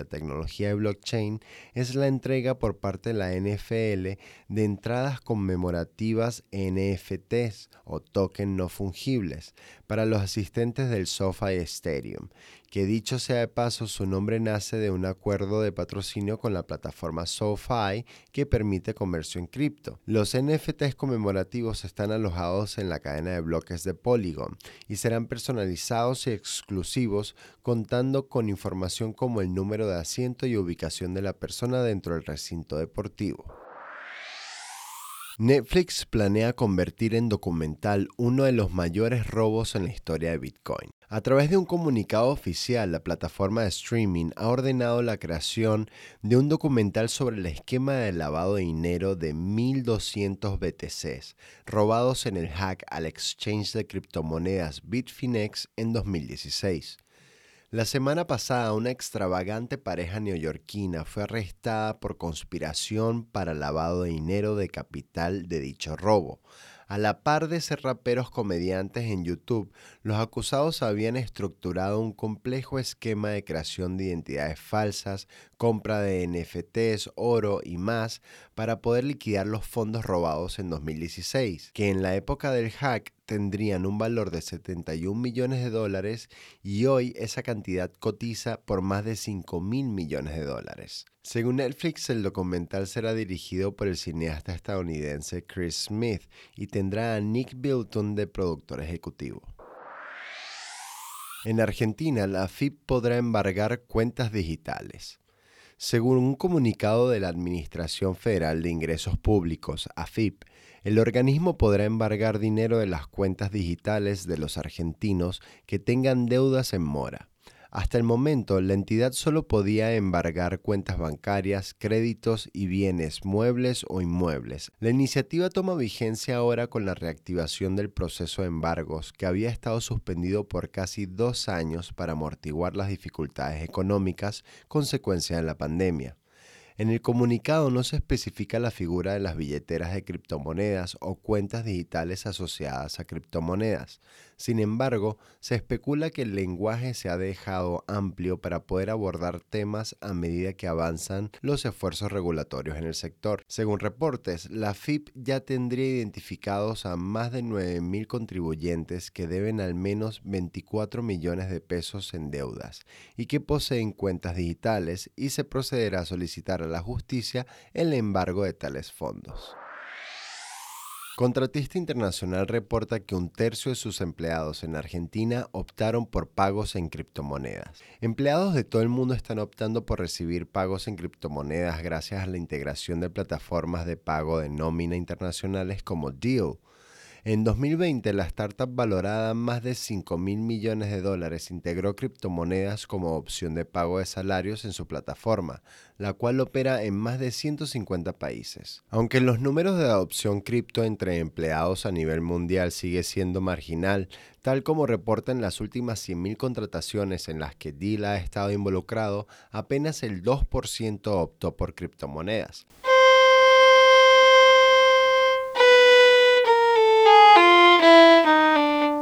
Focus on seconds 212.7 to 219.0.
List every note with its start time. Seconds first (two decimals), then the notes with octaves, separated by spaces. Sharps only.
212.86 C5
215.56 B4
216.46 A#4
216.76 A4
217.06 G#4
217.36 F4
217.81 E4
218.26 D#4
218.56 D4